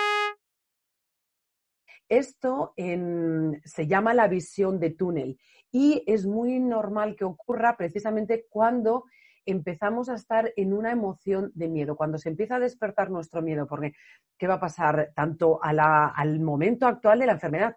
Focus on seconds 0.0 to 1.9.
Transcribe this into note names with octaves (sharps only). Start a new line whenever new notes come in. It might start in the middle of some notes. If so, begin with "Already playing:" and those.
Already playing: G#4